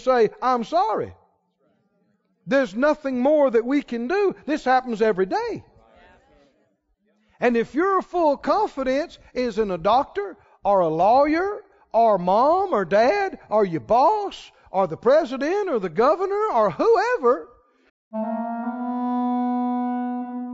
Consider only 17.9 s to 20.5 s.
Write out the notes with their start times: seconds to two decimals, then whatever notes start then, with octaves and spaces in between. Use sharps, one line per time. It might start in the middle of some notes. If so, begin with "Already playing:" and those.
18.13 A3
18.23 A#3
18.63 B3
20.23 B3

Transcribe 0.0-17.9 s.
say, I'm sorry. There's nothing more that we can do. This happens every day. And if your full confidence is in a doctor or a lawyer or mom or dad or your boss or the president or the governor or whoever,